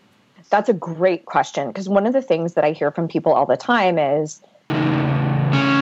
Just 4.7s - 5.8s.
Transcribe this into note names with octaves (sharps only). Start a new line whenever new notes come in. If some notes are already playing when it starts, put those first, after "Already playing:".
Already playing: C#3 E3 A3 D#4
C#4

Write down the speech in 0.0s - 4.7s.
That's a great question because one of the things that I hear from people all the time is,